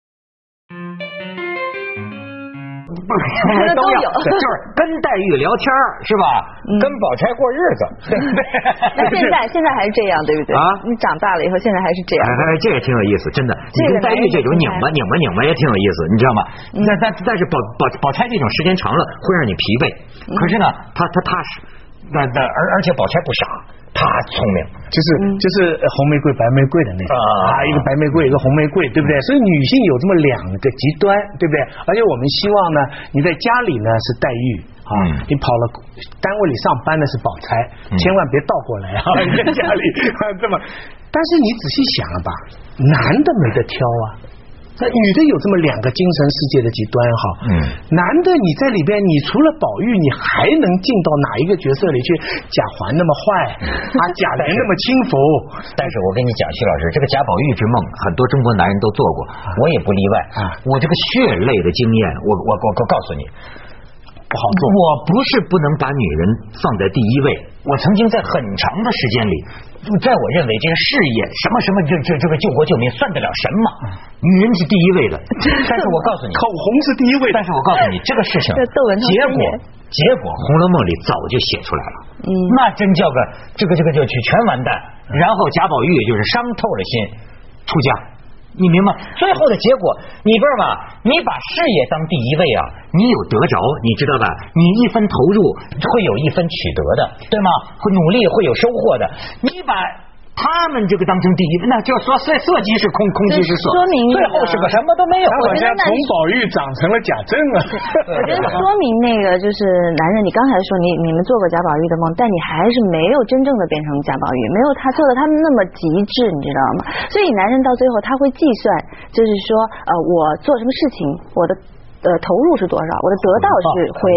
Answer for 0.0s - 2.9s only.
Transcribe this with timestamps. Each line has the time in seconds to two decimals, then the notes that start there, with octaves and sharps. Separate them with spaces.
0.70 F3
1.00 D5
1.20 F#3
1.38 F4
1.56 C5
1.74 G4
1.96 G#2
2.12 C#4
2.54 C#3